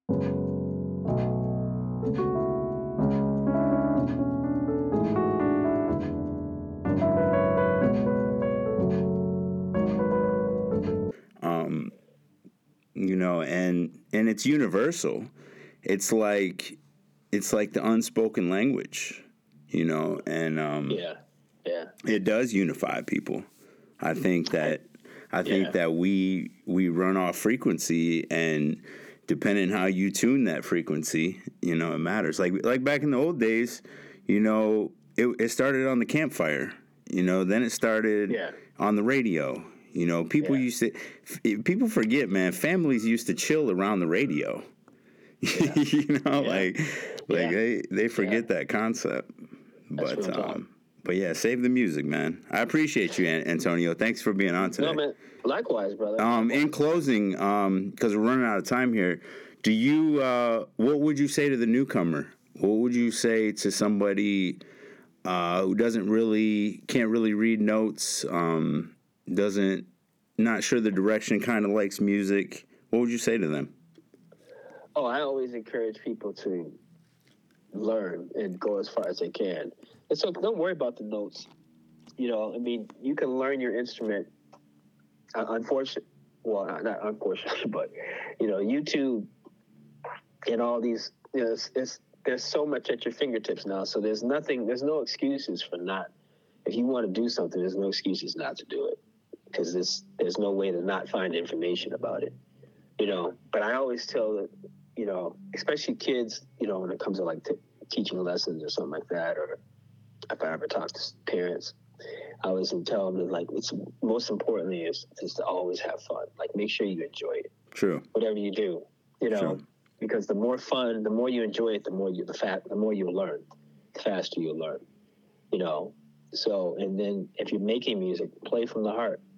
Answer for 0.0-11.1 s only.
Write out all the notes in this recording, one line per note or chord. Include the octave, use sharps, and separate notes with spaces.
F#2 C#3 G#3 B3 B4
B1 B2 A3
D2 C#3 G#3 B3 A4
F#4
E4
C#2 C#3 G#3
C#4
E4
D4
C#4
D4
E2 B2 A3 C#4
C#4
D4
A4
A1 G#2 E3 A3 G#4
F#4
D4
E4
F#1 E2 D3 G#3 B3 E4
D4
G#1 F#2 C#3 D4
E4
B4
C#5
B4
C#2 B2 G#3 B3 C#5
B4
B4
C#5
A4
F#2 C#3 F#3 A3
G#1 G#2 F#3 C#5
B4
B4
C#5
B4
G#1 F#2 D3 A3 A4
A4